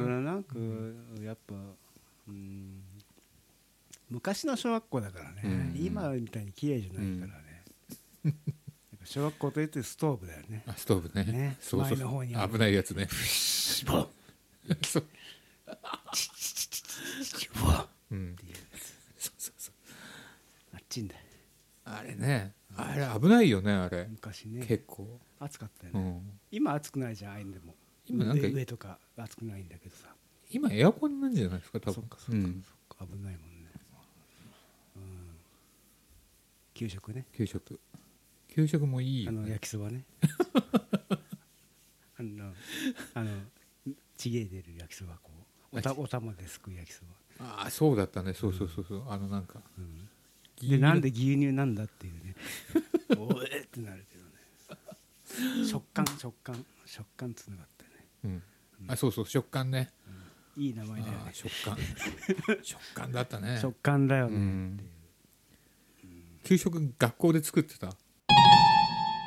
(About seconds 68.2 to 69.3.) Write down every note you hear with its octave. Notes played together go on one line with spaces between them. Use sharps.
G#5
A#5
G#5
A5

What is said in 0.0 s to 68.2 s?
ななんかやっぱうん。昔の小学校だからね、うん。今みたいに綺麗じゃないからね、小学校といってストーブだよね。あストーブね。ね。そうそう前の方にある危ないやつね。う。シボン。っうん。ていうそうそうそう。あっちんだ。よあれね。あれ危ないよねあれ。昔ね。結構。暑かった今暑くないじゃんああいうのでも。今なんか上上とか暑くないんだけどさ。今エアコンなんじゃないですか多分。そっかそっか。危ないもんね。うん。給食ね。給食給食もいいあのよね焼きそばね。あのあのちげえ出る焼きそばこう。おたお玉ですくう焼きそば、ああそうだったね。そうそうそうそう。あのなんか。うん、でなんで牛乳なんだっていうね。おえってなるけどね。食感食感。食感つながったよね、うん。あそうそう。食感ね。いい名前だよね。食感。食感だったね。食感だよね、うん。給食学校で作ってた？